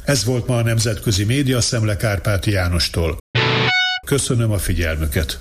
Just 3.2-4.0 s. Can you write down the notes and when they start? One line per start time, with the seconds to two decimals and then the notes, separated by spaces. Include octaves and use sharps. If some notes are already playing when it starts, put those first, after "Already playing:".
3.35 B2 A3
3.67 F#5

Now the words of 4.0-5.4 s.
Köszönöm a figyelmüket!